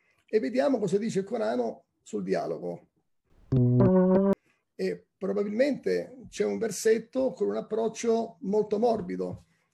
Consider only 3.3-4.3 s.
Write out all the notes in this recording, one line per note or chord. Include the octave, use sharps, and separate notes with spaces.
C3
B2
G3
F#3
G3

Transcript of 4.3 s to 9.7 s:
E probabilmente c'è un versetto con un approccio molto morbido,